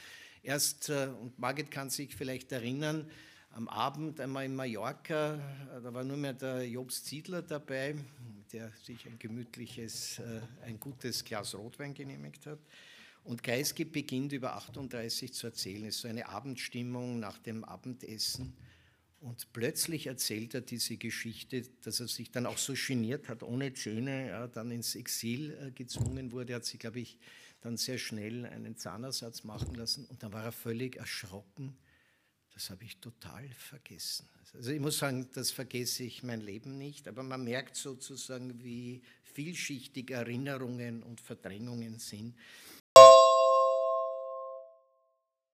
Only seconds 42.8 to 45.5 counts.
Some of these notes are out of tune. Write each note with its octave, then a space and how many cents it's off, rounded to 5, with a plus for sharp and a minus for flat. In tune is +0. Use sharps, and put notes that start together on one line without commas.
C5 +25 E5 +0 C6 +30